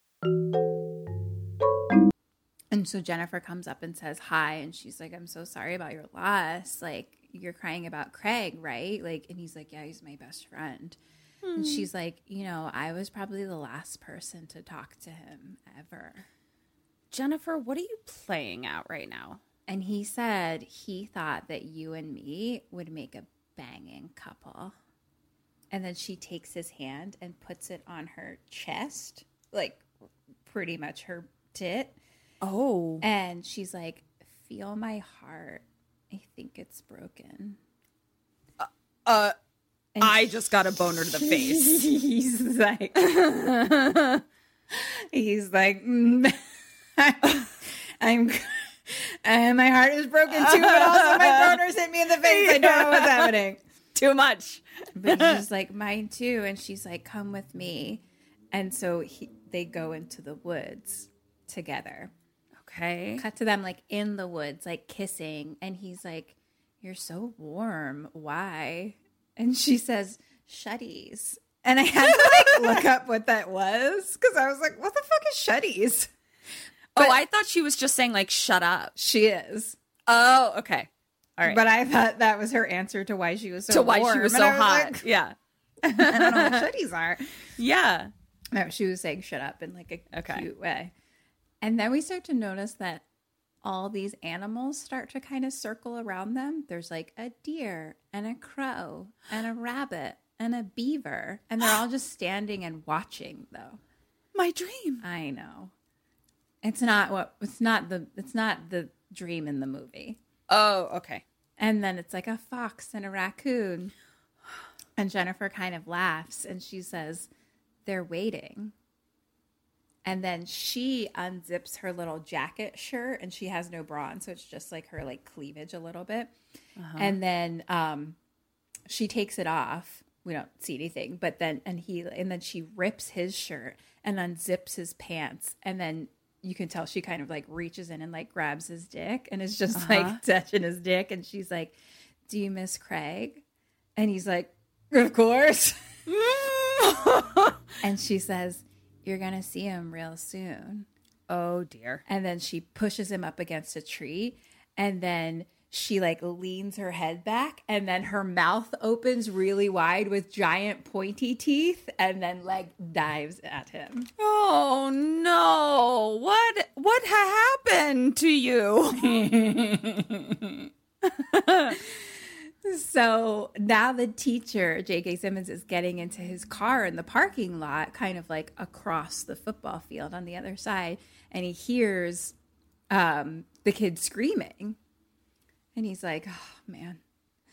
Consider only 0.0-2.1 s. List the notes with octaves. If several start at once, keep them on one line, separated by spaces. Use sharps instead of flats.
E3 F#4
A4 C5 F#5
G2
A4 C5 C#5 B5 C#6
G3 G#3 C4 D#4 E4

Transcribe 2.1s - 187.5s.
And so Jennifer comes up and says hi. And she's like, I'm so sorry about your loss. Like, you're crying about Craig, right? Like, and he's like, Yeah, he's my best friend. And Hmm. she's like, You know, I was probably the last person to talk to him ever. Jennifer, what are you playing out right now? And he said he thought that you and me would make a banging couple. And then she takes his hand and puts it on her chest, like pretty much her tit. Oh. And she's like, Feel my heart. I think it's broken. Uh, I just got a boner to the face. he's like, he's like, mm, I'm, and my heart is broken too, but also my boners hit me in the face. I don't know what's happening. Too much. But he's like, mine too. And she's like, come with me. And so he, they go into the woods together. Okay. Cut to them like in the woods, like kissing. And he's like, You're so warm. Why? And she says, Shutties. And I had to like look up what that was because I was like, What the fuck is shutties? oh, I thought she was just saying like shut up. She is. Oh, okay. All right. But I thought that was her answer to why she was so to why she was And so I hot. like, yeah. I don't know what shutties are. Yeah. No, she was saying shut up in like a Okay. cute way. And then we start to notice that all these animals start to kind of circle around them. There's like a deer and a crow and a rabbit and a beaver. And they're all just standing and watching though. My dream. I know. It's not what it's not the it's not the dream in the movie. Oh, okay. And then it's like a fox and a raccoon. And Jennifer kind of laughs and she says, They're waiting. And then she unzips her little jacket shirt and she has no bra on. So it's just like her like cleavage a little bit. Uh-huh. And then um, she takes it off. We don't see anything, but then and he and then she rips his shirt and unzips his pants, and then you can tell she kind of like reaches in and like grabs his dick and is just Uh-huh. like touching his dick, and she's like, "Do you miss Craig?" And he's like, "Of course." and she says, "You're gonna see him real soon." Oh dear. And then she pushes him up against a tree, and then she like leans her head back, and then her mouth opens really wide with giant pointy teeth, and then like dives at him. Oh no. What what ha- happened to you? So now the teacher, J.K. Simmons, is getting into his car in the parking lot, kind of like across the football field on the other side, and he hears um, the kid screaming. And he's like, oh, man,